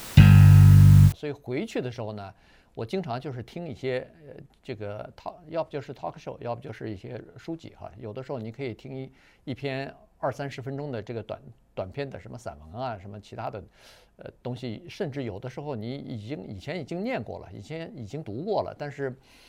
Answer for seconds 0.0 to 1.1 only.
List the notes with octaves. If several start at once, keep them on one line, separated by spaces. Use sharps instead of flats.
G1 G2